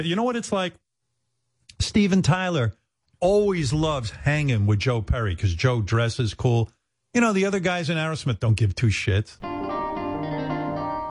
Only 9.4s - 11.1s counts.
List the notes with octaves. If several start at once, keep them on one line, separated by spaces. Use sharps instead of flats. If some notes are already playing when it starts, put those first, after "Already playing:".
G2 D4 F4
G3 F4
D#4 G4
G3
G2 D4 F4
D#3
D#4
D#3 D4
C4 D#4
D#3 D4 F4
G2
D#4 G4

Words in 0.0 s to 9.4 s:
You know what it's like? Steven Tyler always loves hanging with Joe Perry because Joe dresses cool. You know the other guys in Aerosmith don't give two shits.